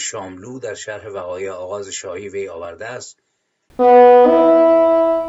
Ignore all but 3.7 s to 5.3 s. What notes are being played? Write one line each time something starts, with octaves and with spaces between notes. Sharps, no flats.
B3
E4